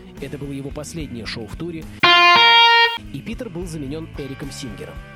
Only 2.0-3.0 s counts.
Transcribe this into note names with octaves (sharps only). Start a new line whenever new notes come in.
F4
A#4